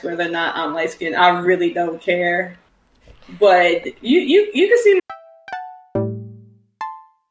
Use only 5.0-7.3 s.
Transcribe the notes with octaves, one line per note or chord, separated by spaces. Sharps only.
E5 G5
G5
F#5 A5
A2 G3
A5 C6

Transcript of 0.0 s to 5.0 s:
whether or not I'm light skinned. I really don't care. But you, you, you can see